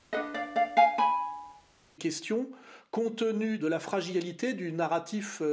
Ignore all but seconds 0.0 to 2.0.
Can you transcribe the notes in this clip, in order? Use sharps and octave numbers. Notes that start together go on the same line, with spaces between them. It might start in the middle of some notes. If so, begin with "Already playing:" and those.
D4 G#4 B4 D#5 F#5
D5 F5
D5 F5
F5 G#5
G#5 B5